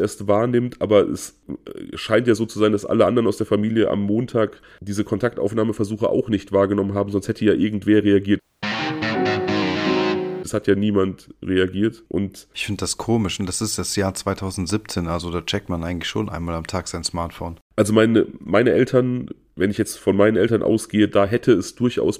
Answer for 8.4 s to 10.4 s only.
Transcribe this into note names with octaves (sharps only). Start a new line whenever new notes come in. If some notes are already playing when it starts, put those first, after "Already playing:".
G#2
A2
C3 D#3
A2
F#3 C4 F#4
G#2
G#2 D#3
F#2
G#2
F#3 C4 F#4